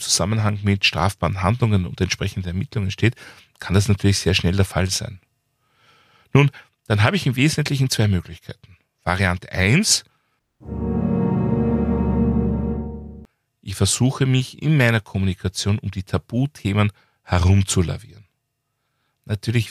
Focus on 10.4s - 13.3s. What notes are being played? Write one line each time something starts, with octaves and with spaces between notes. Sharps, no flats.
D2 G#2 B2 F#3 G3 A#3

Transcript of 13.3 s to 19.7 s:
ich versuche mich in meiner Kommunikation um die Tabuthemen herumzulavieren. Natürlich